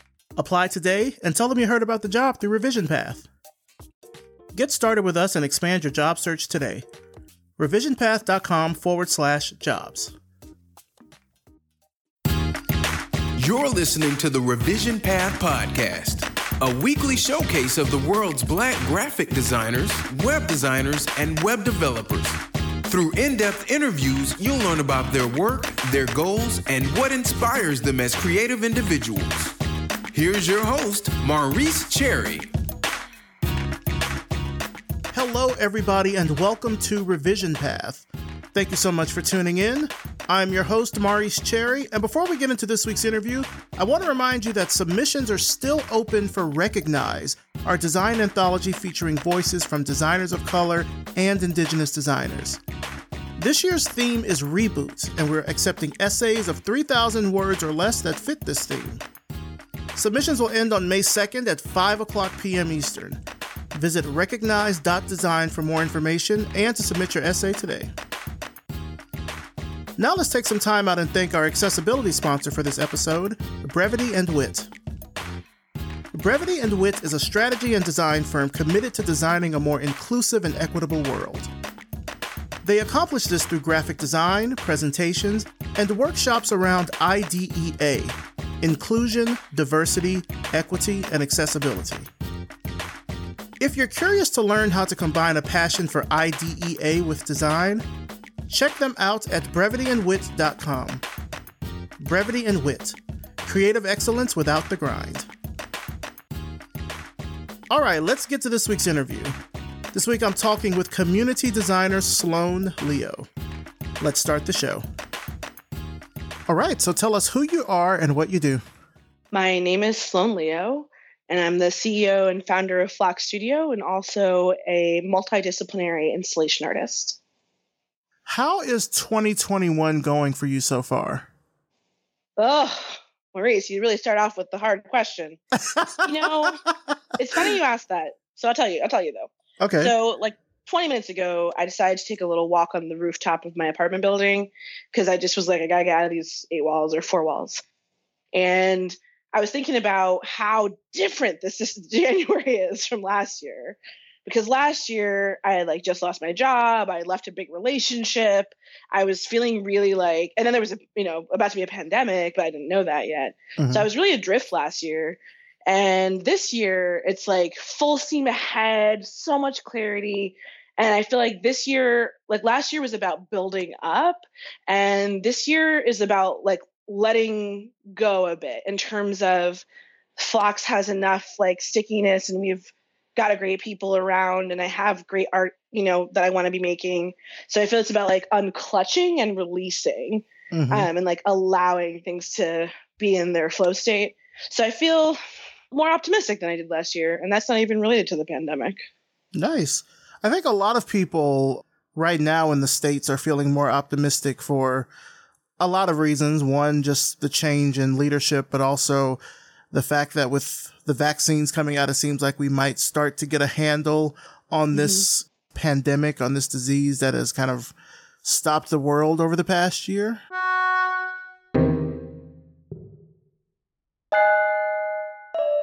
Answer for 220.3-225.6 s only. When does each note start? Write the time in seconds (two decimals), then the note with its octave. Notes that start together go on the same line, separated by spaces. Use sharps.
220.32 F#4
221.54 E2 C3 D#3
224.12 D#5 G#5 F#6 C7
225.34 D5 E5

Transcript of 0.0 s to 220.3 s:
Apply today and tell them you heard about the job through Revision Path. Get started with us and expand your job search today. revisionpath.com forward slash jobs. You're listening to the Revision Path Podcast a weekly showcase of the world's black graphic designers, web designers, and web developers. Through in depth interviews, you'll learn about their work, their goals, and what inspires them as creative individuals. Here's your host, Maurice Cherry. Hello, everybody, and welcome to Revision Path. Thank you so much for tuning in. I'm your host, Maurice Cherry, and before we get into this week's interview, I want to remind you that submissions are still open for Recognize, our design anthology featuring voices from designers of color and indigenous designers. This year's theme is Reboot, and we're accepting essays of 3,000 words or less that fit this theme. Submissions will end on May 2nd at 5 o'clock p.m. Eastern. Visit recognize.design for more information and to submit your essay today. Now let's take some time out and thank our accessibility sponsor for this episode, Brevity and Wit. Brevity and Wit is a strategy and design firm committed to designing a more inclusive and equitable world. They accomplish this through graphic design, presentations, and workshops around IDEA inclusion, diversity, equity, and accessibility. If you're curious to learn how to combine a passion for IDEA with design, Check them out at brevityandwit.com. Brevity and Wit creative excellence without the grind. All right, let's get to this week's interview. This week I'm talking with community designer Sloan Leo. Let's start the show. All right, so tell us who you are and what you do. My name is Sloan Leo, and I'm the CEO and founder of FLOX Studio and also a multidisciplinary installation artist. How is 2021 going for you so far? Oh, Maurice, you really start off with the hard question. you know, it's funny you asked that. So I'll tell you. I'll tell you though. Okay. So like 20 minutes ago, I decided to take a little walk on the rooftop of my apartment building because I just was like, I gotta get out of these eight walls or four walls. And I was thinking about how different this, this January is from last year because last year I had like just lost my job, I left a big relationship, I was feeling really like, and then there was a you know about to be a pandemic, but I didn't know that yet, mm-hmm. so I was really adrift last year. And this year, it's like full steam ahead, so much clarity. And I feel like this year, like last year was about building up, and this year is about like letting go a bit in terms of FLOX has enough like stickiness and we've got a great people around and I have great art, you know, that I want to be making. So I feel it's about like unclutching and releasing mm-hmm. um, and like allowing things to be in their flow state. So I feel more optimistic than I did last year. And that's not even related to the pandemic. Nice. I think a lot of people right now in the States are feeling more optimistic for a lot of reasons. One, just the change in leadership, but also the fact that with the vaccines coming out, it seems like we might start to get a handle on mm-hmm. this pandemic, on this disease that has kind of stopped the world over the past year.